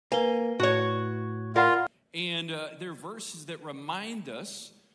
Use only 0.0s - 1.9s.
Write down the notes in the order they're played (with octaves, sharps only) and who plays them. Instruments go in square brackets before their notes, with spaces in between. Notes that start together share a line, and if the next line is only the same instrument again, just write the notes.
[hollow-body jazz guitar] A#3 [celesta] B4 G7 [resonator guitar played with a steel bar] G#5
[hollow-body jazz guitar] A2 [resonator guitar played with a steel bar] F#4 C#5
[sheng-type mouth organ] F4 [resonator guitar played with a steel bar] A#4 F5 [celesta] D5 F#5 B5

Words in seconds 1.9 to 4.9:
And uh, they're verses that remind us